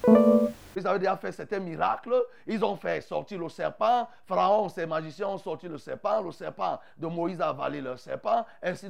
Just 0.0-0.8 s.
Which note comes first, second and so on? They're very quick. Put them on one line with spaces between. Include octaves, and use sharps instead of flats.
B4 A3 A#3 D5